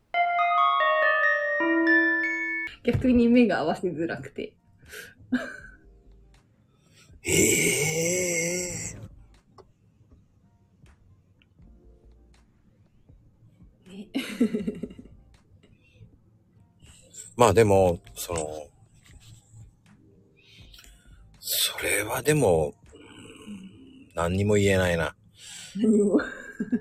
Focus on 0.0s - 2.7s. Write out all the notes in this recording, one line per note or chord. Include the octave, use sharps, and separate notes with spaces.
F5
D#6
C#6
D#5
D5
A#6
E4
A6
C#7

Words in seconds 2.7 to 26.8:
逆に目が合わせづらくて。ええね。まあでも、その、それはでも、うん何にも言えないな。何も。